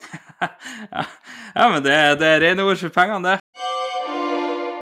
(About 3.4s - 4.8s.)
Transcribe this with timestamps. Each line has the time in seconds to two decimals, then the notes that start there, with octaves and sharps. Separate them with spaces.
3.57 C5 F#5 D6 G6
4.03 D4 D#4 F4 B4 D5